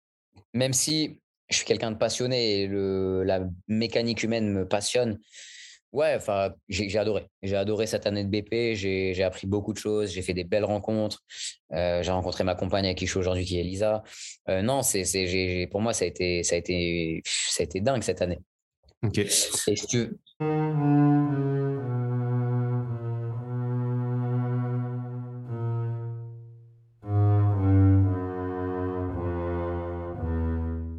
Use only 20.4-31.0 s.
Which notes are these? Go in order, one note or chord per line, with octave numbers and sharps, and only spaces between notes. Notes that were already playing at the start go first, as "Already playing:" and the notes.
Already playing: D#3
D3
C#3
B2
A#2
B2
A#2
G#2
G2
F#2
F2
E2